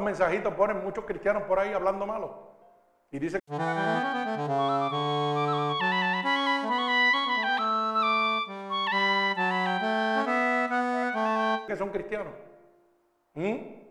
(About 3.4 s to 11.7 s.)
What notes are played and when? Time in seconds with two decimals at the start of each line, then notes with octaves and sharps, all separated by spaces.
3.50 D3
3.58 E3 G5
3.66 F#5
3.75 G3 G5
3.86 A3
3.94 B3
4.02 C#4
4.13 B3
4.25 A3
4.36 D3
4.47 C#3
4.58 C#6
4.69 E6
4.80 D6
4.92 D3 C#6
5.35 D6
5.47 E6
5.53 C#6
5.58 D6
5.69 C#6
5.81 F#3 A5
5.92 B5
6.02 A5
6.14 B5
6.24 C#4 B5
6.36 C#6
6.46 B5
6.63 A3
6.69 B3 B5
6.78 C#6
6.88 B5
7.13 C#4 C#6
7.25 B3 B5
7.36 A3
7.43 B3 G5
7.58 A3 E6
7.94 E6
8.03 D6
8.48 G3
8.70 C#6
8.87 A5
8.92 G3 B5
9.36 F#3 A5
9.51 B5
9.66 G5
9.82 A3
10.16 C#4
10.26 B3 E5
10.70 B3 F#5
10.92 E5
11.03 F#5
11.15 A3 G5
11.25 A5
11.36 G5